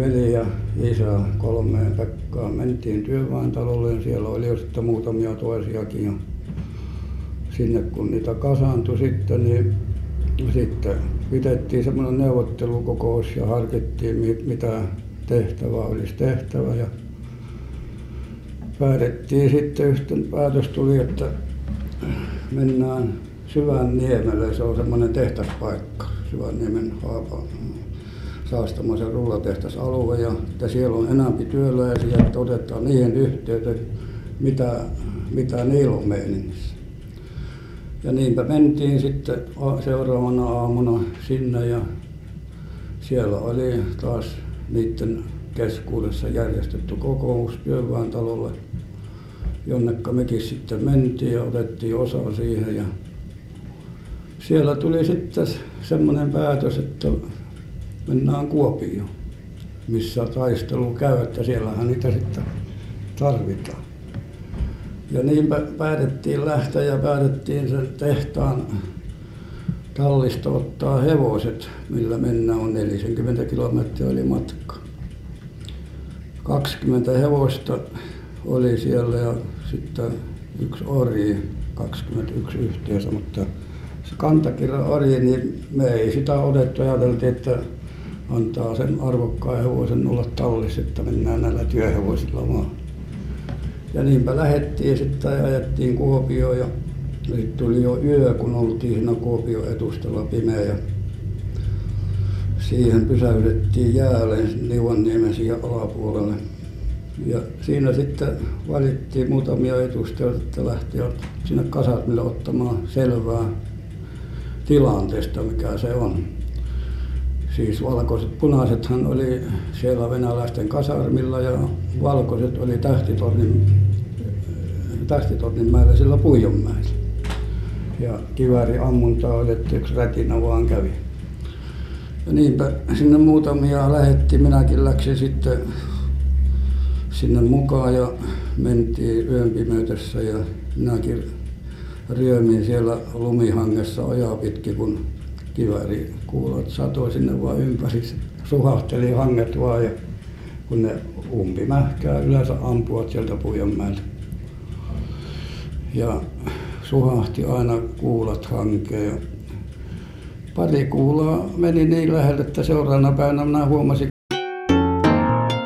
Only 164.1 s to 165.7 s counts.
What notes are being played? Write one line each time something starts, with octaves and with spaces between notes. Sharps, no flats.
F#4 G5
F2 C#4 A4
G#1 A#3 C4
A#2
F5